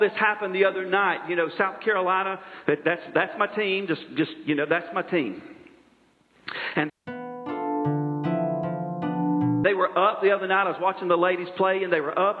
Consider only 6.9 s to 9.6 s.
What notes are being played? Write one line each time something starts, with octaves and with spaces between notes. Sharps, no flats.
B3
D4 F4 A4
D3
F3 B3 E4
F3
B3 D4
B2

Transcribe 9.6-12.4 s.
they were up the other night. I was watching the ladies play, and they were up,